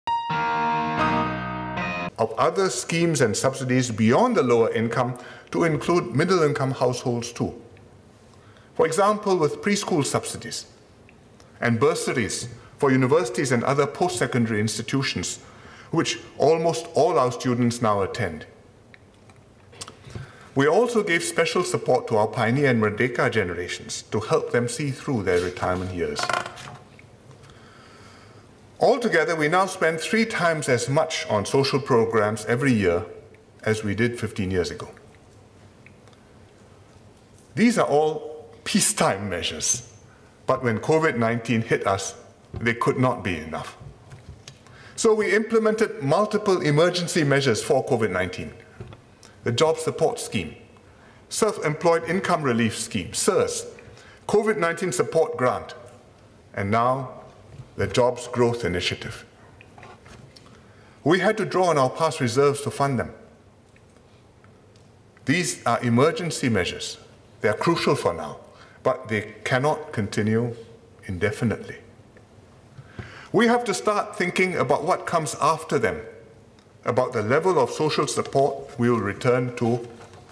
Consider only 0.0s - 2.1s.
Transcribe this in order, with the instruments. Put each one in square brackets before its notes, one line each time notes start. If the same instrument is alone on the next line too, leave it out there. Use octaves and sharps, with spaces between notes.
[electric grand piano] A#5
[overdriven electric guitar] D#3 A#3
[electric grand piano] B1 D#4 D#6
[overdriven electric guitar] F3 D#5